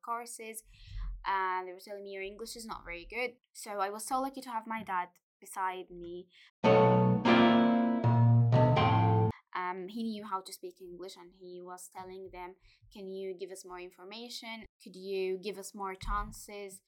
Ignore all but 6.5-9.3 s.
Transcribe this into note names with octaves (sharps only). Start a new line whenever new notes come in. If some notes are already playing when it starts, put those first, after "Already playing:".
B1 A3 B3 C#5
A#3 C4 E4 F4 D5
A#2
D2 G#2 B2
F2 A2 G5 C6